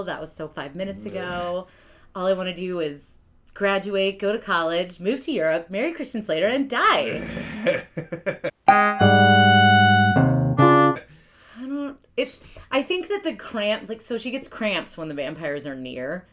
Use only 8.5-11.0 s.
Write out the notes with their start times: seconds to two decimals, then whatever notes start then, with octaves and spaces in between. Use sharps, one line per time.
8.68 G#3 G5
9.01 G#2 G3 F#5
10.16 D#2 C3
10.59 C#3 D4 F4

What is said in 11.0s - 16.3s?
I don't. It's. I think that the cramp, like, so she gets cramps when the vampires are near,